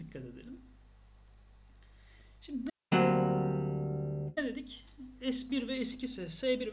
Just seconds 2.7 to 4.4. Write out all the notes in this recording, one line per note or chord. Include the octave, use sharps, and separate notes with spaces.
D2 F#3 G3 A#3 C4 F#5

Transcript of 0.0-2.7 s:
dikkat edelim. Şimdi